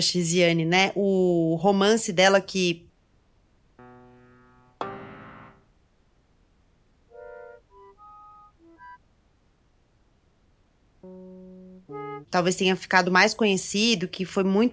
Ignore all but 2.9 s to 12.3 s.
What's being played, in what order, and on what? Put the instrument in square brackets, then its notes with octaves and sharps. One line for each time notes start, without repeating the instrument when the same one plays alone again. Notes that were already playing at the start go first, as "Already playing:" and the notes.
[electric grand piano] B2
[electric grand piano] A1 G#2 C3 [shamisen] G3
[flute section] A#4 B4 D5 F5
G4 B5
G#5 D#6
E4
B5 G6 G#6
[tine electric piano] F#3
[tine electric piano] D3 [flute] G#4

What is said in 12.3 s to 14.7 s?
talvez tenha ficado mais conhecido, que foi muito